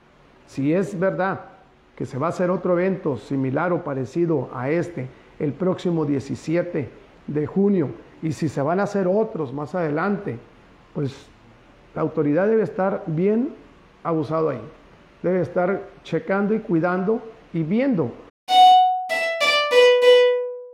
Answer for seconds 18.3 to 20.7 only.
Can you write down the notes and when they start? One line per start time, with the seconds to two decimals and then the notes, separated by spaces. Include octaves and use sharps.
18.49 F#5
19.10 E5
19.41 D5
19.72 B4
20.03 B4